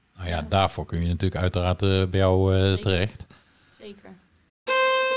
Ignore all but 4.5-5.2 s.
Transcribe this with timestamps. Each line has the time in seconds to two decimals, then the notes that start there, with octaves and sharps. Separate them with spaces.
4.67 C5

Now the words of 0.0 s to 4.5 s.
Nou ja, Ja. daarvoor kun je natuurlijk uiteraard eh, bij jou eh, terecht. Zeker.